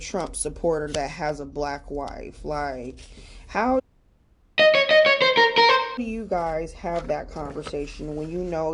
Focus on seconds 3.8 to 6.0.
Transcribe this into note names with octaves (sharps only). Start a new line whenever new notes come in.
D#5
C#5
D#5
C#5
C5
A#4
A#4
C5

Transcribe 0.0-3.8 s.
Trump supporter that has a black wife. Like, how